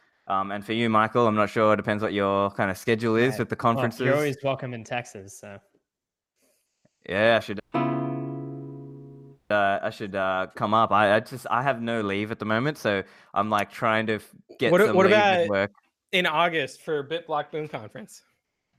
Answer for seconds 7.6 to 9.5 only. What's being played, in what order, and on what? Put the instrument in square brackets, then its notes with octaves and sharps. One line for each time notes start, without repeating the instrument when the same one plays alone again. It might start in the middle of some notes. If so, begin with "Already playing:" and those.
[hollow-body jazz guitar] C#3 B3 E4 F4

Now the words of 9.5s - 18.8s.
Uh, I should uh, come up. I, I just I have no leave at the moment, so I'm like trying to get What some what leave about- work. In August for BitBlock Boom Conference.